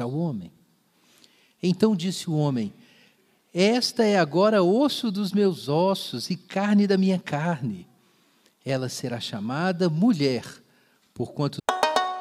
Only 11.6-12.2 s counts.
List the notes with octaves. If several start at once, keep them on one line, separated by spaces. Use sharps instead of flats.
F#4
D#4
F#4